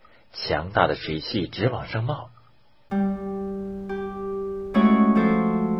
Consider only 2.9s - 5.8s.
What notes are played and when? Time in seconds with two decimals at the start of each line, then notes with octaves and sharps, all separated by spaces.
2.91 G3
3.89 G4
4.74 G#3 A3 C#4 E4 F#4 C#5
5.15 F3 F#4 A4 C5